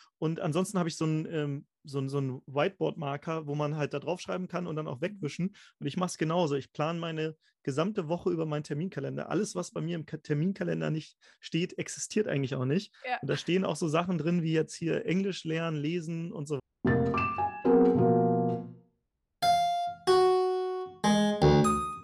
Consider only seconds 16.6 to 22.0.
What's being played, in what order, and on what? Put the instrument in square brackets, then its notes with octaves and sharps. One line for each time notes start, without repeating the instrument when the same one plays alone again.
[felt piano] F1 A#3 A6
D6 E7
G#5
F#3 B3 C4 G#4 A#4
B2 F3 A#3
[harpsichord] F5
F#4
G#3
D2
D#6